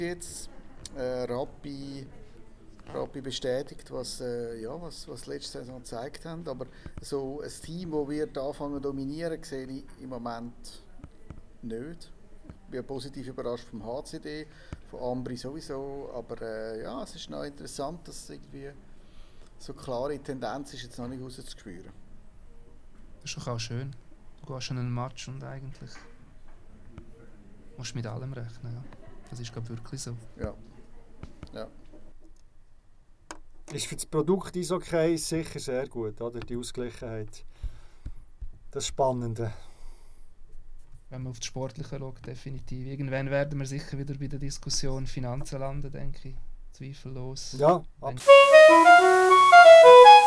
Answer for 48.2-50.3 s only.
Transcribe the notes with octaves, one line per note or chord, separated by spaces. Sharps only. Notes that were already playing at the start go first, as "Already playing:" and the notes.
C#5
D#5
E4
F5
F#4
C#6
F5
E5
B4
G#5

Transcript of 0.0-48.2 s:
jetzt. Äh, Rappi, Rappi bestätigt, was, äh, ja, was, was letzte Saison gezeigt haben. Aber so ein Team, das wir anfangen zu dominieren, sehe ich im Moment nicht. Ich bin positiv überrascht vom HCD, von Ambri sowieso. Aber äh, ja, es ist noch interessant, dass irgendwie so klare Tendenz ist jetzt noch nicht rauszuspüren. Das ist doch auch schön. Du gehst an einen Match und eigentlich musst mit allem rechnen. Ja. Das ist glaube wirklich so. Ja. ja. Ist für das Produkt okay sicher sehr gut, oder? Die Ausgleichheit. Das Spannende. Wenn man auf das Sportliche schaut, definitiv. Irgendwann werden wir sicher wieder bei der Diskussion Finanzen landen, denke ich. Zweifellos. Ja, Wenn absolut.